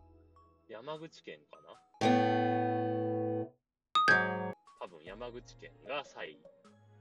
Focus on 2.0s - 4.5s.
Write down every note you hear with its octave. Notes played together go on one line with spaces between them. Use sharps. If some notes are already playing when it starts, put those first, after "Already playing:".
A2 A3 B3
D#6
G#2 F#3 G6 G#6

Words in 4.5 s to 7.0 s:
多分山口県が最